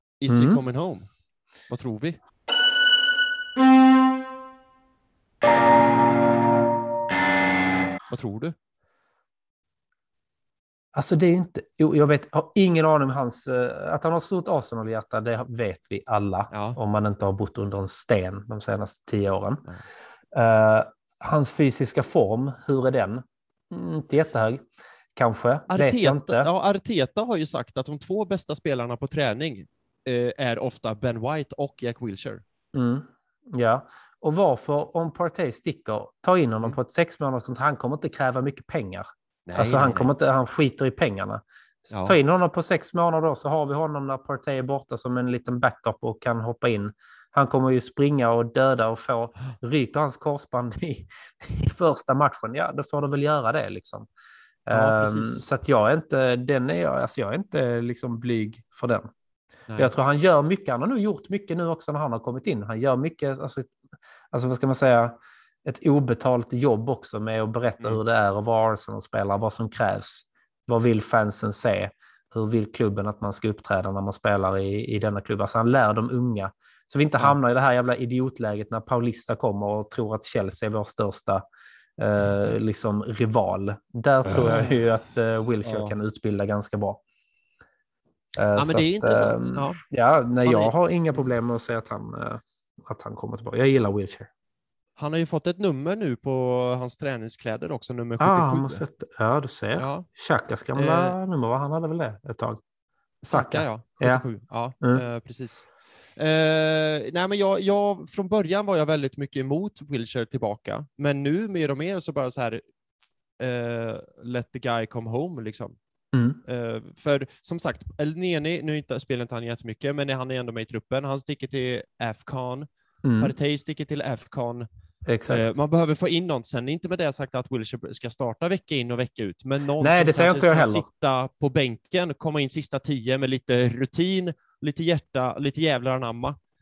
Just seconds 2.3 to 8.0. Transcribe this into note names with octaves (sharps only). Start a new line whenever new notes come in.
F#6
C4
A#2 C#3 D5 A#5
F#2 D4